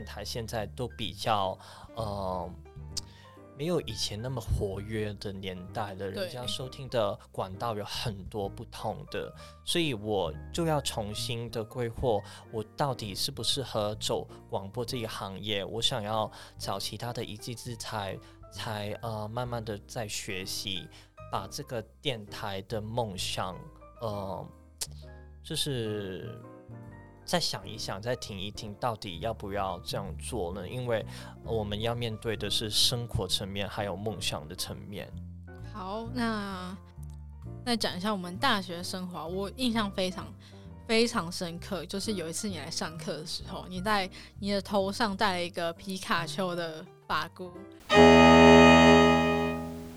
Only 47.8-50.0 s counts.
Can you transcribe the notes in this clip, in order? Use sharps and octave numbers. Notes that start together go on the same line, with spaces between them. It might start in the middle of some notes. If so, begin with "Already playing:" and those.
E2 G#4 D#5